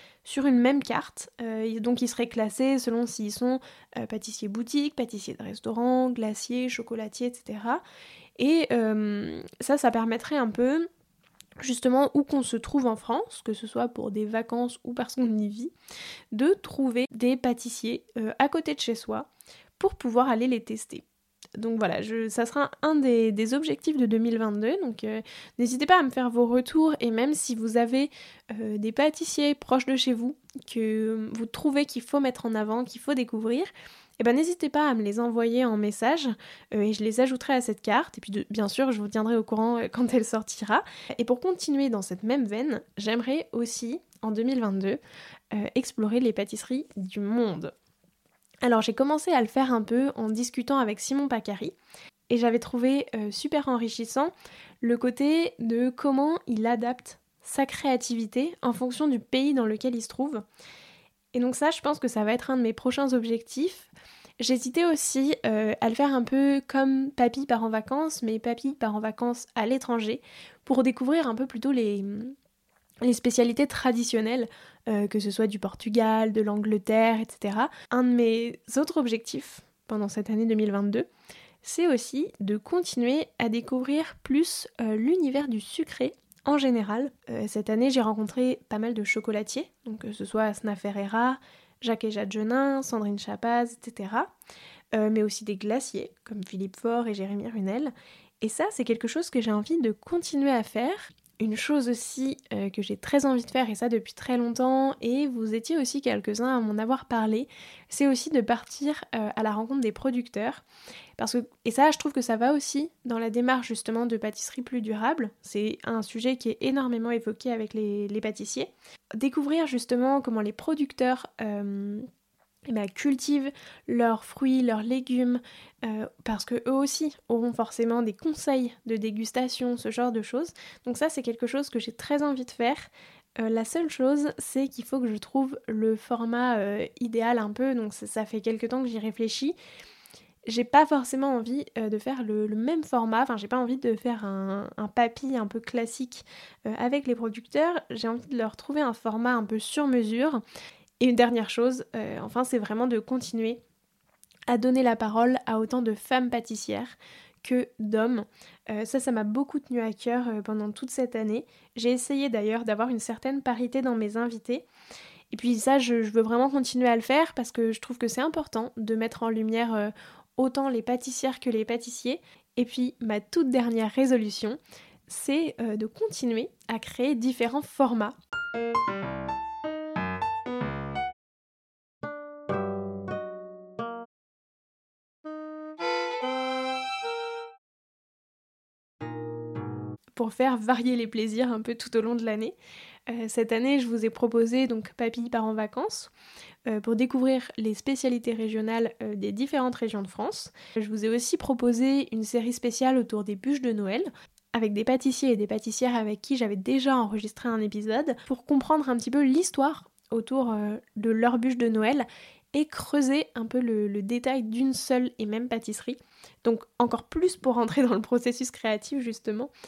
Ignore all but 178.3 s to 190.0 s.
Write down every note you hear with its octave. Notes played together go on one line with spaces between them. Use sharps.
F6
A#3
C6
G3
C2
A5
D#4
F#2
A5
B3
C#2
F#5
D4
G2 F#3 G4 E5
F#4 D#5
A#3
D#4
F4 A4 B4
C4 G5 E6
A#4
A#2 D#4 A#6
G#2 B2 G#3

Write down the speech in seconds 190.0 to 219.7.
pour faire varier les plaisirs un peu tout au long de l'année. Euh, cette année, je vous ai proposé donc Papille part en vacances euh, pour découvrir les spécialités régionales euh, des différentes régions de France. Je vous ai aussi proposé une série spéciale autour des bûches de Noël avec des pâtissiers et des pâtissières avec qui j'avais déjà enregistré un épisode pour comprendre un petit peu l'histoire autour de leur bûche de Noël et creuser un peu le, détail d'une seule et même pâtisserie. Donc encore plus pour rentrer dans le processus créatif justement.